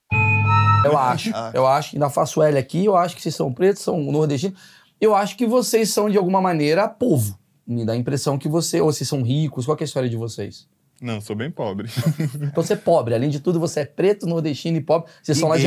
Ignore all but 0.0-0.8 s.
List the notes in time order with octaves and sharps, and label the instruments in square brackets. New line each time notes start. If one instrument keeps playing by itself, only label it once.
[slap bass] G#2 B2 D3 [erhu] A4 [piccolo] D#7
[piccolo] A#5 [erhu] E6